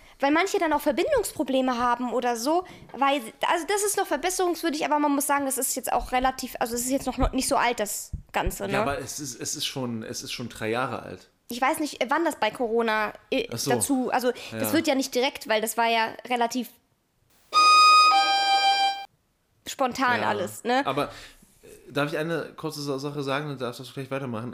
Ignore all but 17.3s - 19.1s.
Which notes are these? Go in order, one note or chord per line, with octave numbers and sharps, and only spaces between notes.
D#6
G5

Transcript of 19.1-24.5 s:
spontan Ja. alles, ne? Aber äh, darf ich eine kurze Sa- Sache sagen, dann darfst du gleich weitermachen.